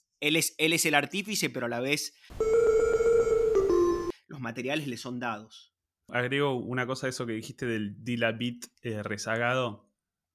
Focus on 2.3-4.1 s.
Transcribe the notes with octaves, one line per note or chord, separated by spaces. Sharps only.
A4
A#4
A4
A#4
A4
A#4
A4
G4
F4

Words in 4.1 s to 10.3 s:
los materiales le son dados. Agrego una cosa a eso que dijiste del Dilla Beat eh, rezagado.